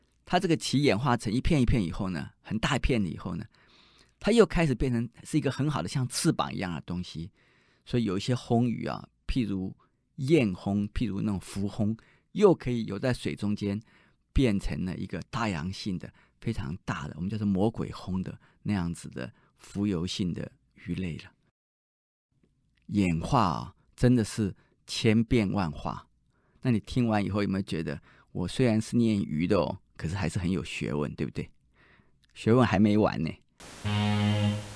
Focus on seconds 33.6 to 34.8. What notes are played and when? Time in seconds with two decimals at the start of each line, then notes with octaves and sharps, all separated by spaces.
33.85 G#2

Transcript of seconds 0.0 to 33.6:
它这个鳍演化成一片一片以后呢，很大一片以后呢，它又开始变成是一个很好的像翅膀一样的东西。所以有一些魟鱼啊，譬如燕红，譬如那种浮魟，又可以游在水中间，变成了一个大洋性的。非常大的，我们叫做魔鬼魟的那样子的浮游性的鱼类了。演化啊，真的是千变万化。那你听完以后有没有觉得，我虽然是念鱼的哦，可是还是很有学问，对不对？学问还没完呢。